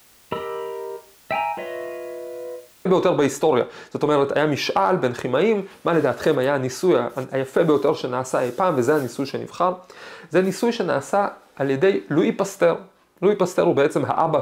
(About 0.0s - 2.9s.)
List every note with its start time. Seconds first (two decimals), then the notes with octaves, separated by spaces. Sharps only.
0.32 G4 A#4 D#5 B5 E6
1.31 E5 G5 G#5 A#5
1.57 F4 B4 C#5 D#5 E5